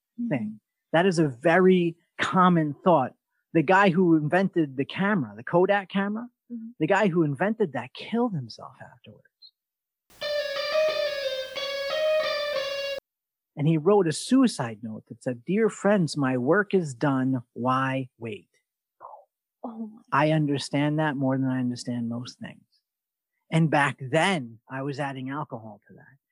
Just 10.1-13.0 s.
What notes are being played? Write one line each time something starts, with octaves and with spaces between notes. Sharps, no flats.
D5
C#5
D5
D#5
D5
C#5
C5
C#5
D#5
C#5
D5
C5
C#5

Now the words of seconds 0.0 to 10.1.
mm-hmm. thing. That is a very common thought. The guy who invented the camera, the Kodak camera, Mhm. the guy who invented that killed himself afterwards.